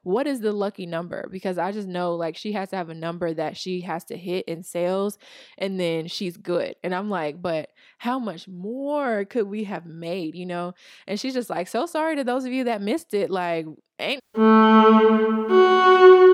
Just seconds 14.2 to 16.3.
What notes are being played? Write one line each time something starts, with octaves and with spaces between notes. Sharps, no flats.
A3
F#4